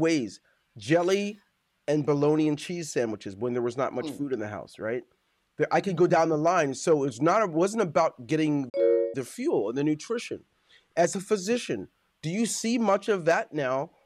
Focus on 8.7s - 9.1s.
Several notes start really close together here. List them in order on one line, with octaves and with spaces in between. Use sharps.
C#5 F4 A#4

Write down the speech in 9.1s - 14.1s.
the fuel and the nutrition. As a physician, do you see much of that now?